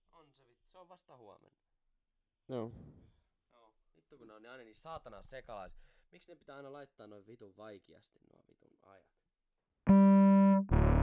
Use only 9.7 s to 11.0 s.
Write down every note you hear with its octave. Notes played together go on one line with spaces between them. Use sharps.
G3
D1